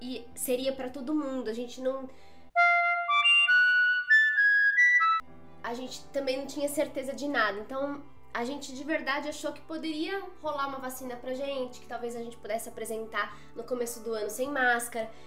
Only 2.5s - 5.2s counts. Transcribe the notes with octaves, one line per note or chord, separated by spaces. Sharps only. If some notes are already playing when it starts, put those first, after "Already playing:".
F5
D6
F7
F#6
A6
G#6
B6
E6